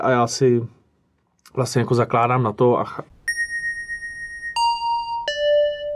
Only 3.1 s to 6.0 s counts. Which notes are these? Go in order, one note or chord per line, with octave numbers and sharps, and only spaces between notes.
A#6
A#5
D5